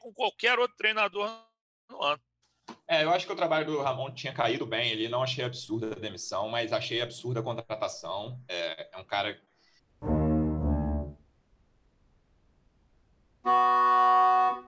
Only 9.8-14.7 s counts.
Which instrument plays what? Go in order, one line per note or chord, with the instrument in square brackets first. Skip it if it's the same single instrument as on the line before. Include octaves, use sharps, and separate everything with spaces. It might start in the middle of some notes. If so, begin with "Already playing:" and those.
[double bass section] D#2
D2
[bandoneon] B3 F#4